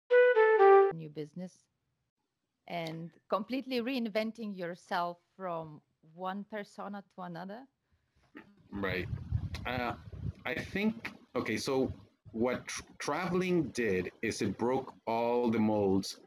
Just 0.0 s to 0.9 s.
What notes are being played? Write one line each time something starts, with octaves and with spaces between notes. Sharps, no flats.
B4
A4
G4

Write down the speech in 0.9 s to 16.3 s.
new business and completely reinventing yourself from one persona to another? Right. Uh, I think, okay, so what tr- traveling did is it broke all the molds